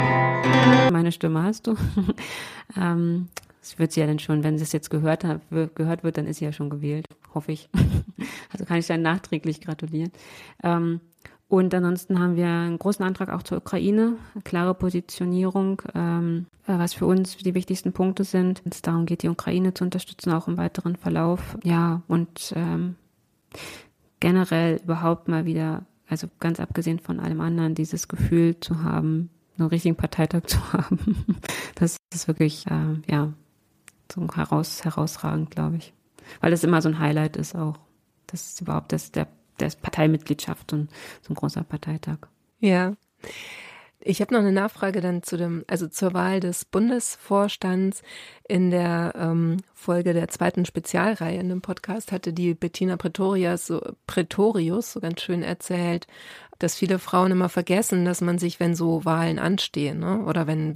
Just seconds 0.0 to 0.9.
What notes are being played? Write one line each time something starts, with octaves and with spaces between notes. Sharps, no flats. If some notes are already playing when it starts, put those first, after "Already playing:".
Already playing: C3 F3 G#3 B3
C3 E3 B3
C4
B3
C4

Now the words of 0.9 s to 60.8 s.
Meine Stimme hast du. ähm, das wird sie ja dann schon, wenn sie es jetzt gehört hat, gehört wird, dann ist sie ja schon gewählt, hoffe ich. also kann ich dann nachträglich gratulieren. Ähm, und ansonsten haben wir einen großen Antrag auch zur Ukraine, eine klare Positionierung, ähm, äh, was für uns die wichtigsten Punkte sind. Wenn es darum geht, die Ukraine zu unterstützen, auch im weiteren Verlauf. Ja, und ähm, generell überhaupt mal wieder, also ganz abgesehen von allem anderen, dieses Gefühl zu haben, einen richtigen Parteitag zu haben. Das ist wirklich, äh, ja, so heraus, herausragend, glaube ich. Weil das immer so ein Highlight ist auch. Das ist überhaupt das, der der Parteimitgliedschaft und so ein großer Parteitag. Ja. Ich habe noch eine Nachfrage dann zu dem, also zur Wahl des Bundesvorstands. In der ähm, Folge der zweiten Spezialreihe in dem Podcast hatte die Bettina Pretorius so, Pretorius so ganz schön erzählt, dass viele Frauen immer vergessen, dass man sich, wenn so Wahlen anstehen ne, oder wenn